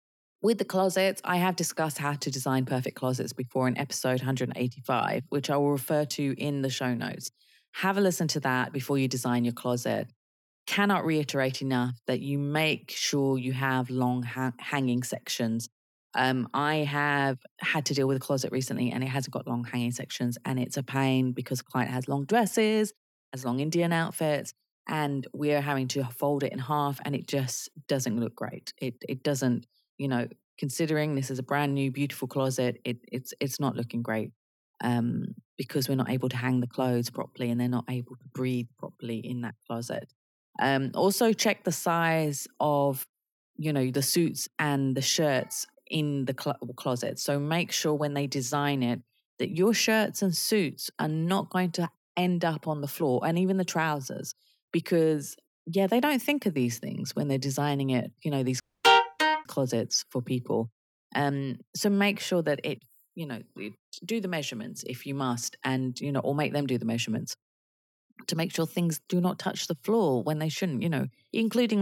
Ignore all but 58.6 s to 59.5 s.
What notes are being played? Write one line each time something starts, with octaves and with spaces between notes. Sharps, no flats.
G4 A#4
D#4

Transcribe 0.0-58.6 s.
with the closets, I have discussed how to design perfect closets before in episode 185, which I will refer to in the show notes. Have a listen to that before you design your closet. Cannot reiterate enough that you make sure you have long ha- hanging sections um, I have had to deal with a closet recently and it hasn't got long hanging sections and it's a pain because client has long dresses, has long Indian outfits, and we're having to fold it in half and it just doesn't look great. It it doesn't, you know, considering this is a brand new beautiful closet, it, it's it's not looking great. Um, because we're not able to hang the clothes properly and they're not able to breathe properly in that closet. Um, also check the size of you know the suits and the shirts in the cl- closet. So make sure when they design it that your shirts and suits are not going to end up on the floor and even the trousers because yeah, they don't think of these things when they're designing it, you know, these